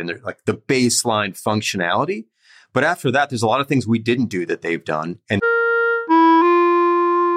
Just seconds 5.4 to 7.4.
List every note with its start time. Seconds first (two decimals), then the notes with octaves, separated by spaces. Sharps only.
5.42 A#4
6.09 E4
6.42 F4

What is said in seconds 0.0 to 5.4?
and like the baseline functionality. But after that, there's a lot of things we didn't do that they've done, and